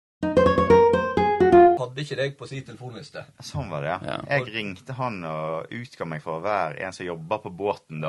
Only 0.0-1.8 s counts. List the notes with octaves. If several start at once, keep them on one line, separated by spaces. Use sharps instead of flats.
D#4
C5
C#5
C#5
A#4
C5
G#4
F#4
F4